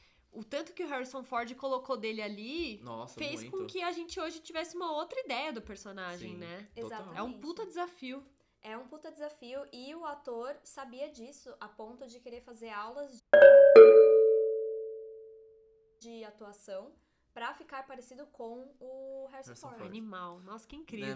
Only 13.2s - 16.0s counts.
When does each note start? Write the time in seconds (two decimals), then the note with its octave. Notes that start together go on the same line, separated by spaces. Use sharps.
13.33 D5
13.42 C#5
13.76 A4